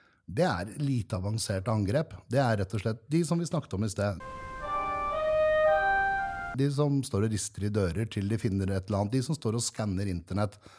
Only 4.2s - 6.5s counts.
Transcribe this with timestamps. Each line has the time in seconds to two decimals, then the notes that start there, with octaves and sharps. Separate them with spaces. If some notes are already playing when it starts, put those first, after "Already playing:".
Already playing: C5
4.61 G#3 D4 G4 D5
5.13 D#5
5.64 C4 G4 G5
6.16 F5